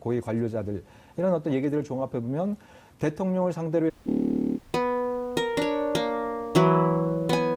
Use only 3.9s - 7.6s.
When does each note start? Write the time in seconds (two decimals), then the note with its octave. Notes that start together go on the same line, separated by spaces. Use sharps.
4.06 D1
4.74 B3
5.37 A#4
5.57 D4 C#5
5.95 A#3
6.55 E3 F#3 E4
7.29 B3 G#5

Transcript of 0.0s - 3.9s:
고위 관료자들 이런 어떤 얘기들을 종합해 보면 대통령을 상대로